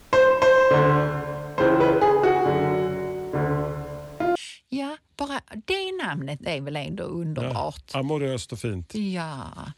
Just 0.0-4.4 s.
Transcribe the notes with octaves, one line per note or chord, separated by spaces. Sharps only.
C5
C5
D2 D3
C#2 C#3 E3 C5
B4
G#4
F#4
F#2 D3
D2 D3
F4